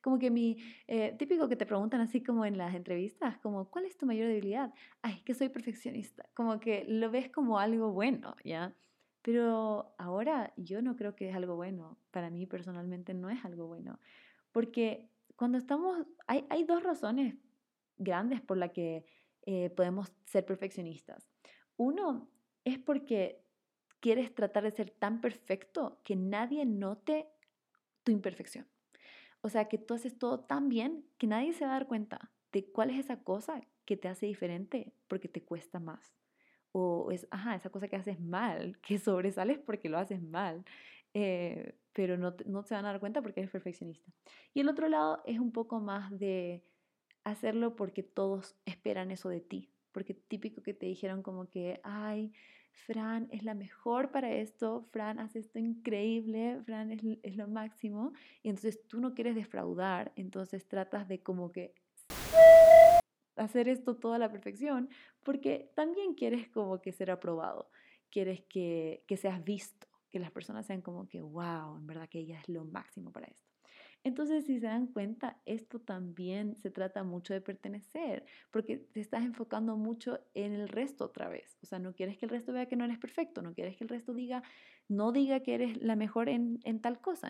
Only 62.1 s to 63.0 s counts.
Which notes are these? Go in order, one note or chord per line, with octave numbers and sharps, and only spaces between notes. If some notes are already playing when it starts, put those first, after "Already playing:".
E5
F5